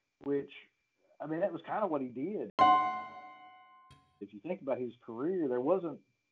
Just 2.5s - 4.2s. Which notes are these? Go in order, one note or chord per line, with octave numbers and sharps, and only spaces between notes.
F#5 C6